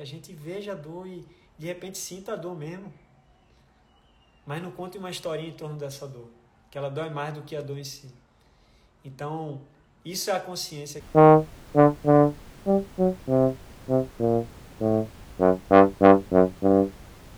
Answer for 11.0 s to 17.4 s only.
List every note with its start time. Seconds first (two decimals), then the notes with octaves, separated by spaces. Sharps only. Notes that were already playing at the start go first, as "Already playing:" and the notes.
11.16 D#3
11.76 D3
12.06 D3
12.67 G3
12.98 F#3
13.28 C3
13.89 C3
14.19 A#2
14.80 A2
15.40 F#2
15.71 G2
16.01 G2
16.32 F#2
16.62 G2